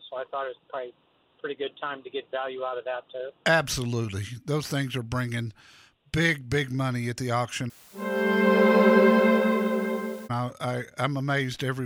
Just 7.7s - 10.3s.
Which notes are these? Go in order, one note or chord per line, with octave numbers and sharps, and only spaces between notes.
G3 A3 C5